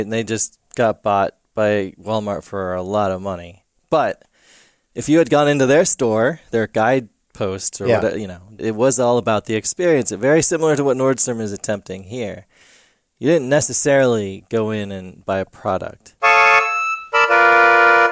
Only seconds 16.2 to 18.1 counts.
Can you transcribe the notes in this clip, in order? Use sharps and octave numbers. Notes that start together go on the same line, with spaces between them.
A4 C#5 F5 A5 C#6 D#6
E6
A#4 D5 A5 B5 E6
F4 A#4 B4 D5